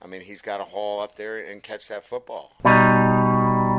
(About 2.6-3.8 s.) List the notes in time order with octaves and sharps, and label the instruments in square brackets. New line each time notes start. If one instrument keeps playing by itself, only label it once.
[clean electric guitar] B2 G3 D#4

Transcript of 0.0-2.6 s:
I mean, he's got to haul up there and catch that football.